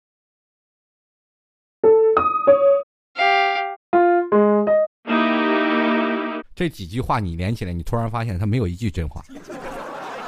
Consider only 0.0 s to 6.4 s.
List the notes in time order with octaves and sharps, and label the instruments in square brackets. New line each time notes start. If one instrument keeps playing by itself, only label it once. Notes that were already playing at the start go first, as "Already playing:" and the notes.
[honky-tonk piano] A4
D#6
C#5
[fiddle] G4 F5
[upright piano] F4
G#3
D#5
[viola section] A#3 D#4 E4 G4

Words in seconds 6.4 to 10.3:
这几句话你连起来，你突然发现他没有一句真话。